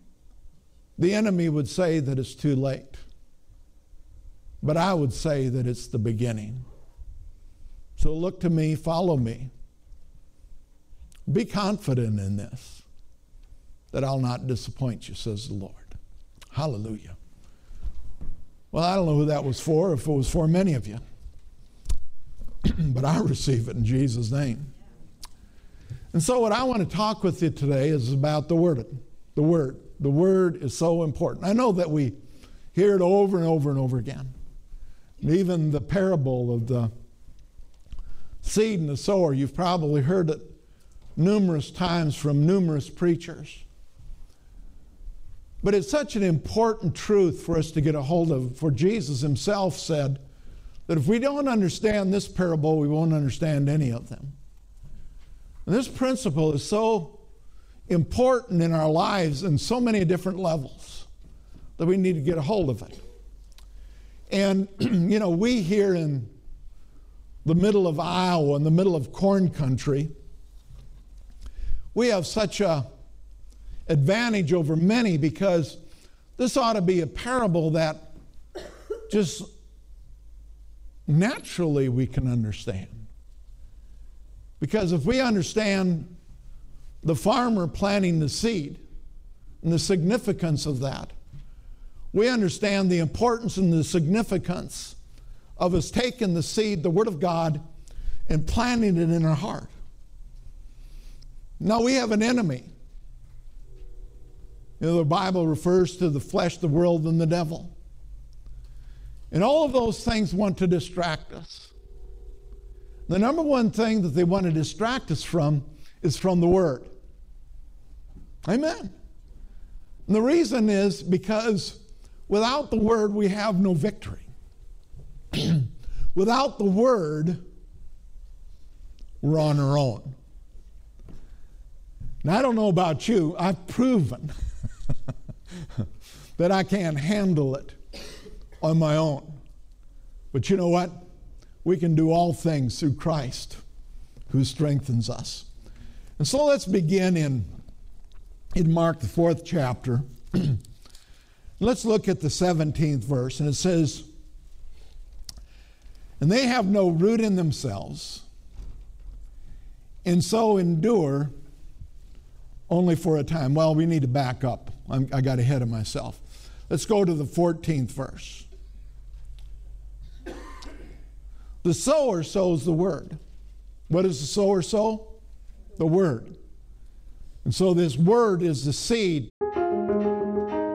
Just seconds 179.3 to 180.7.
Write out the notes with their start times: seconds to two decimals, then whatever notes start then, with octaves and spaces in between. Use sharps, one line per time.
179.41 G#4
179.56 F4
179.72 G#3
179.88 G#3
180.05 G#4
180.21 G#3
180.36 G#4
180.52 D#4